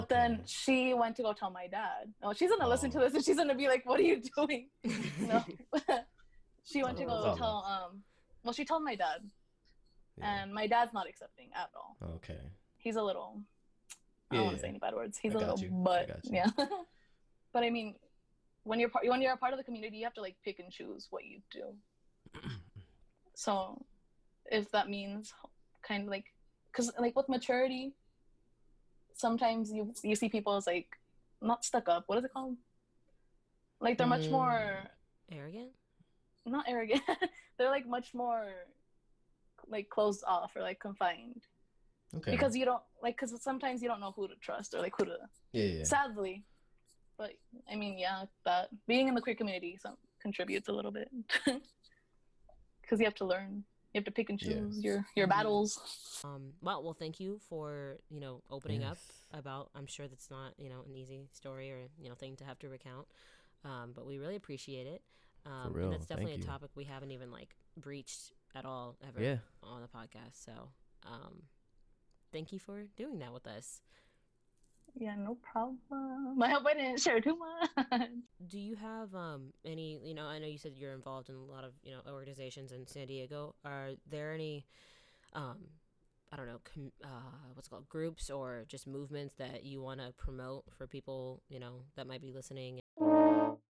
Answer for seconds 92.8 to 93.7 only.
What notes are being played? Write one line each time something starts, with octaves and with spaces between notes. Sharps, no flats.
A2 D4 D#4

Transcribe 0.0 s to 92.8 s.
okay. then she went to go tell my dad. Oh, she's gonna oh. listen to this and she's gonna be like, "What are you doing?" no. she went to go tell. Um. Well, she told my dad, yeah. and my dad's not accepting at all. Okay. He's a little. I don't want to say any bad words. He's I a little, you. but yeah. but I mean, when you're part, when you're a part of the community, you have to like pick and choose what you do. so, if that means kind of like, because like with maturity, sometimes you you see people as like not stuck up. What is it called? Like they're much mm. more arrogant. Not arrogant. they're like much more like closed off or like confined. Okay. Because you don't like because sometimes you don't know who to trust or like who to. Yeah, yeah. Sadly, but I mean, yeah, that being in the queer community some contributes a little bit because you have to learn. You have to pick and choose yeah. your your mm-hmm. battles. Um. Well, well, thank you for you know opening yes. up about. I'm sure that's not you know an easy story or you know thing to have to recount. Um, but we really appreciate it. Um, and that's definitely thank a topic we haven't even like breached at all ever yeah. on the podcast. So, um, thank you for doing that with us. Yeah, no problem. I hope I didn't share too much. Do you have um any? You know, I know you said you're involved in a lot of you know organizations in San Diego. Are there any, um, I don't know, com- uh, what's called groups or just movements that you want to promote for people you know that might be listening